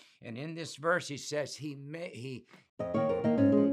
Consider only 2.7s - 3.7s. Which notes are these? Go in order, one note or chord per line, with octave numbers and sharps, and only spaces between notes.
F2 D#5
D#3 A#3 C#5
F2 A#4
D#3 A#3 D#5
G#2 C#4
F3 G#3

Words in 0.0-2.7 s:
And in this verse, he says, He may, he